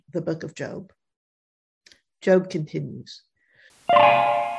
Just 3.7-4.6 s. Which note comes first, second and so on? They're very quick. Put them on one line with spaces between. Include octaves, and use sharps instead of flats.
F5 D5 C6 A5 G#5